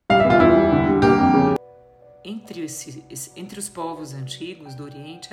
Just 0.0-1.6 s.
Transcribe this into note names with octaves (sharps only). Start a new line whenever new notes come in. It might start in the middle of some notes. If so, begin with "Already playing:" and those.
G3 F5
E5
E2
F4
E2 E4
G3
D3
G3
A#3 G4
F2
C#3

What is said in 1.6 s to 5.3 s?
entre, esse, entre os povos antigos do Oriente